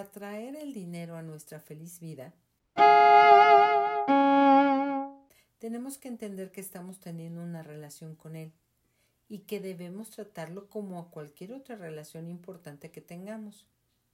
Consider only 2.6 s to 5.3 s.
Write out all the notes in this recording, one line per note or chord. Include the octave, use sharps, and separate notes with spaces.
G#4 F5
C#4